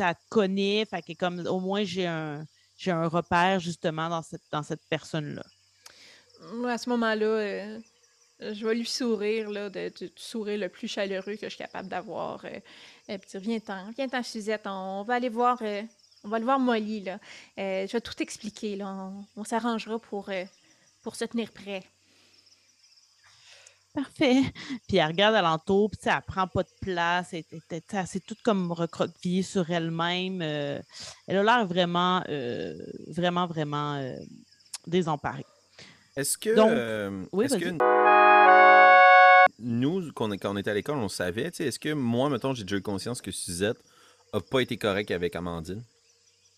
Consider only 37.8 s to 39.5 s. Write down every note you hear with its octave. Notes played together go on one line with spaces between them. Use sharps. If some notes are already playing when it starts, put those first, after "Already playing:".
Already playing: G#3 D#4 F#4 B4
D#5 G#5
C#5 F#5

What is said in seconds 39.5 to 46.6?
que nous, quand on était à l'école, on savait, tu sais, est-ce que moi, mettons, j'ai déjà eu conscience que Suzette a pas été correcte avec Amandine?